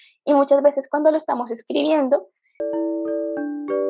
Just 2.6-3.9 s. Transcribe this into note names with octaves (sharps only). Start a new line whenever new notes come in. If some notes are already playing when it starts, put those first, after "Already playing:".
Already playing: E4 A4 D5
E4
A4 D5
D4
G4 B4 D5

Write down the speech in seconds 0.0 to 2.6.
Y muchas veces cuando lo estamos escribiendo,